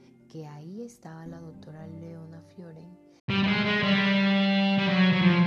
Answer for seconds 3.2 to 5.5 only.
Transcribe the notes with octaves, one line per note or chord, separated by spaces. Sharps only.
G3
G3
G#3
G#3
G3
G3
F#3
F#3
F3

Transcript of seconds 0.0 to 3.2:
que ahí estaba la doctora Leona Fioren,